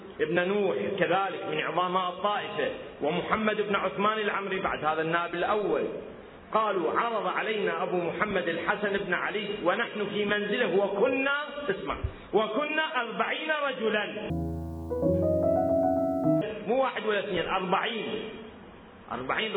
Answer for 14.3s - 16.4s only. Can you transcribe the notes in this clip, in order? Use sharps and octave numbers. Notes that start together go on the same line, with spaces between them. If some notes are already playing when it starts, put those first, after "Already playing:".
Already playing: E2 C#3 E3
B4
F#2 E3 C#5
D#5
E5
F#5
E5
F#5
E5
D#3 E5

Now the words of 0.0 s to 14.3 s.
ابن نوح كذلك من عظماء الطائفة ومحمد بن عثمان العمري بعد هذا النائب الأول. قالوا عرض علينا أبو محمد الحسن بن علي ونحن في منزله وكنا اسمع وكنا أربعين رجلا